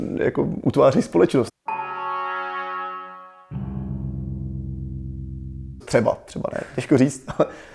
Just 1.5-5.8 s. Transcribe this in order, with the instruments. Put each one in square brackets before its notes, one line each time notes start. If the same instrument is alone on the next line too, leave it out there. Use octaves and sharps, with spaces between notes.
[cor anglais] F#3 [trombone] C#4 [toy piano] A5
[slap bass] C2 F2 C#3